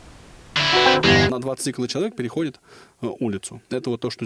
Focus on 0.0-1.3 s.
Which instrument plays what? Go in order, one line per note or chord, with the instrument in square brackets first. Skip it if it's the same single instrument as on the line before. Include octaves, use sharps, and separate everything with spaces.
[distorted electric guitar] D3 E4
[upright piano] F#4 B4
[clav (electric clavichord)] C4 G5
[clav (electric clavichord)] G1 E2 [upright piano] G3 [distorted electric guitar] G#3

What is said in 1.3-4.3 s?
на два цикла человек переходит э, улицу. Это вот то, что